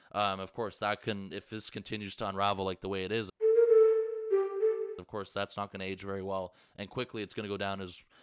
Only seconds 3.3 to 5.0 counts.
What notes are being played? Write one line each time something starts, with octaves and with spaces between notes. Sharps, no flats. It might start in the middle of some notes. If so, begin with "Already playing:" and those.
A4
A#4
A4
G4
A4